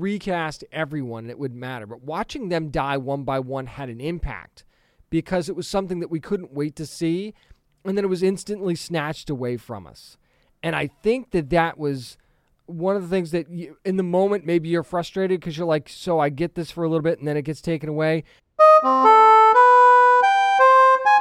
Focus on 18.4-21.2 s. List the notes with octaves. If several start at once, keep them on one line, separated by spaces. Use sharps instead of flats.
D#5
C4
A4
B4
G5
C5
G#5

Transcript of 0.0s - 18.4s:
recast everyone and it wouldn't matter. But watching them die one by one had an impact because it was something that we couldn't wait to see. And then it was instantly snatched away from us. And I think that that was one of the things that you, in the moment maybe you're frustrated because you're like, so I get this for a little bit and then it gets taken away.